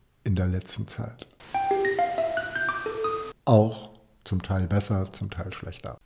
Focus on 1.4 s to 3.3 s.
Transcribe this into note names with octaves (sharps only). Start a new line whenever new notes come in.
G5
G4
A#6
F5
E5
F#6
G6
D6
A4
D#6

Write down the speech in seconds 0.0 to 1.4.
in der letzten Zeit.